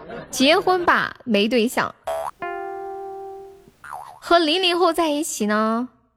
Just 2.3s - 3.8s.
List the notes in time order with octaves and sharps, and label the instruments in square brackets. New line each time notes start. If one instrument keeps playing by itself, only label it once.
[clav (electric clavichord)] F4 [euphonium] G4